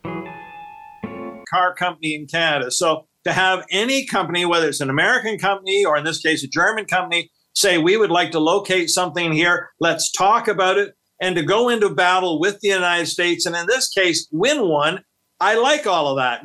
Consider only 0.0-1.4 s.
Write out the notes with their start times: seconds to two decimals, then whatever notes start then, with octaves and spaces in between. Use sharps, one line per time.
0.05 E3 F#3 G#4
0.26 G#5 A5
1.04 A3 C4 F4 C#5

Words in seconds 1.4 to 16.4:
car company in Canada. So to have any company, whether it's an American company or in this case a German company, say we would like to locate something here, let's talk about it, and to go into battle with the United States, and in this case, win one. I like all of that.